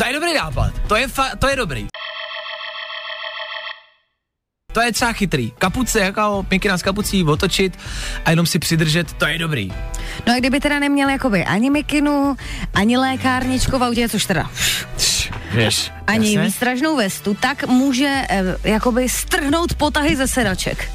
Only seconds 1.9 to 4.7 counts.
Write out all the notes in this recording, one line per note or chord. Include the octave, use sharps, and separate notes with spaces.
D#5 E5 A5 C6 C#6